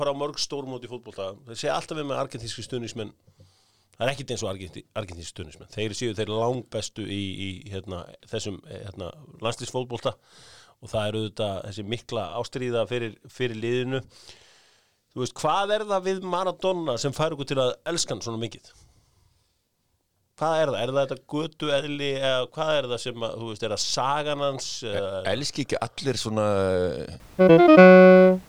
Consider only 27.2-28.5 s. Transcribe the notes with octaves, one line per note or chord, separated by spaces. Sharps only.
F#3
E3
F4
D#4
F#3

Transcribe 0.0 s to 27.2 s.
fara á mörg stórmót í fótbolta þeir segja alltaf við með argentíski stuðnismenn það er ekkit eins og argentíski stuðnismenn þeir séu þeir langbestu í, í hérna, þessum hérna, landslýsfótbolta og það er auðvitað þessi mikla ástríða fyrir, fyrir liðinu. Þú veist, hvað er það við Maradona sem fær okkur til að elska hann svona mikið? Hvað er það? Er það þetta götu eðli eða hvað er það sem að, þú veist, er það sagan hans eða, Elski ekki allir svona